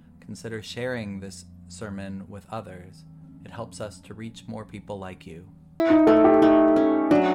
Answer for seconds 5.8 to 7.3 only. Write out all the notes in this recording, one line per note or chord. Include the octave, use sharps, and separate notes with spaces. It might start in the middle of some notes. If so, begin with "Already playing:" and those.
Already playing: E4
D#4
A3 A4
G4
A3 D#4
C#4
F#3 D4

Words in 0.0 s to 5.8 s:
Consider sharing this sermon with others. It helps us to reach more people like you.